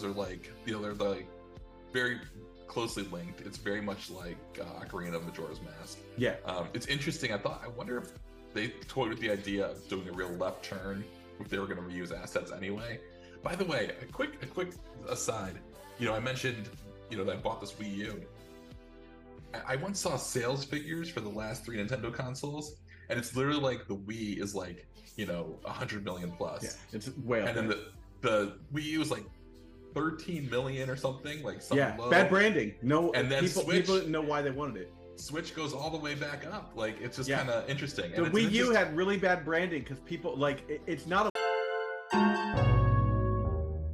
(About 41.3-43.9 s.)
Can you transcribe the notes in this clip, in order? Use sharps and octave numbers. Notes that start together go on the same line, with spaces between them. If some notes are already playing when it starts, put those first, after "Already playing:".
A4 C5 F5 F#6
G#3 F4 F#4 A5 A#5 G6
A5 G6
A1 G#2 B2 C#5
D#2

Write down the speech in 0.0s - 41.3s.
are like you know they're like very closely linked. It's very much like uh, Ocarina of Majora's Mask. yeah. Um, it's interesting. I thought I wonder if they toyed with the idea of doing a real left turn if they were going to reuse assets anyway. By the way, a quick a quick aside. You know, I mentioned you know that I bought this Wii U. I once saw sales figures for the last three Nintendo consoles, and it's literally like the Wii is like you know a hundred million plus, Yeah, it's way up and then the the Wii U is like thirteen million or something, like something yeah, low. bad branding. No, And then people, Switch- people didn't know why they wanted it. Switch goes all the way back up. Like it's just Yeah. kind of interesting. The And Wii U had really bad branding because people like it, it's not a